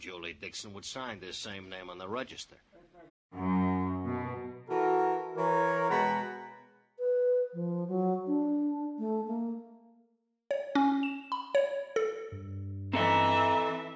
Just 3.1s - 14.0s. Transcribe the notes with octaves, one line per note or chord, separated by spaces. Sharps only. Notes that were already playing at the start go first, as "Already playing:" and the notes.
F#2
B2
E3 F#4 A4 A#4
E3 A#4 C#5
B2 G#3 G#4 F#5 A#5 B5
B4
F3
F#3
D4
A3
A#3
C#5
C#4
E7
B5
C#5
A4
G2
E3 C4 A4 D#5 E5 A#5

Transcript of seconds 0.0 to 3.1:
Julie Dixon, would sign this same name on the register.